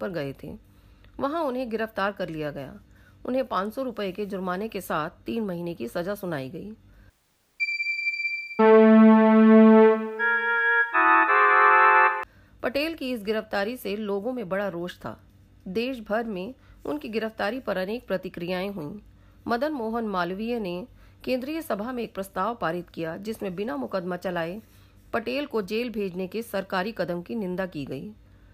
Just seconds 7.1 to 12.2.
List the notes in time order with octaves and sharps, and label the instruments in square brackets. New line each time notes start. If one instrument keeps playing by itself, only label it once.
[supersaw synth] D7
A3
[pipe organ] A#4 G#6
E4 F#4 A5 D#6
F#4 G#4 C5 A5 D6 E6